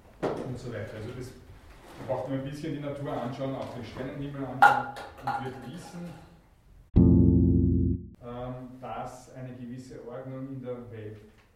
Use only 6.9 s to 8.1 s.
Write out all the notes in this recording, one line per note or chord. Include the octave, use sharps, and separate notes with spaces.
B1 F2 A2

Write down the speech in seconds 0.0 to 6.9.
und so weiter. Also das braucht man ein bisschen die Natur anschauen, auch den Sternenhimmel anschauen und wird wissen,